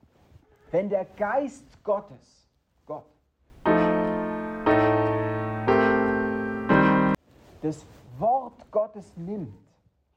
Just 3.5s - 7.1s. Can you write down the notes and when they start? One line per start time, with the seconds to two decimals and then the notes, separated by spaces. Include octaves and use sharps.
3.66 F3 A3 D#4
4.66 A2 A3 D#4
5.67 A3 C4 G4 A#4
6.69 D#3 G3 C4